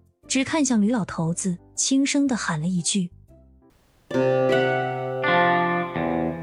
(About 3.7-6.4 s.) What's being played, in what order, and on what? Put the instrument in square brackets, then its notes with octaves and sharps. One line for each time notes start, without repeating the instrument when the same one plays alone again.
[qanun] C3 D5
G4 E5 F#5
[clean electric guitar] F3 D4
E2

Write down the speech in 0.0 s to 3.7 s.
只看向吕老头子，轻声的喊了一句